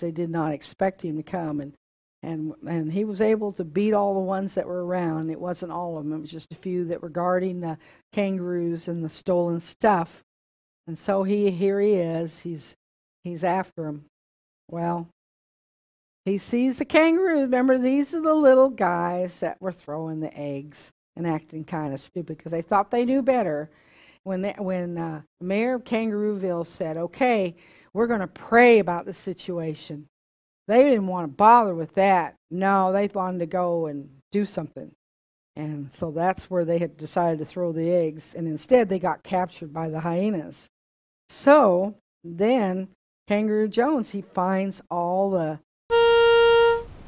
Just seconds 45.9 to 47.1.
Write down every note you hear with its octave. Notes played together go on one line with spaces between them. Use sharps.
A#4